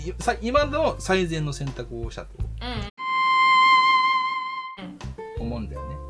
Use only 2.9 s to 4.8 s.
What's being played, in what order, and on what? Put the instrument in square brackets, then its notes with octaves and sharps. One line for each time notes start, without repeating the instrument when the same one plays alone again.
[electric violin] C6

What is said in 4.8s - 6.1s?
うん思うんだよね。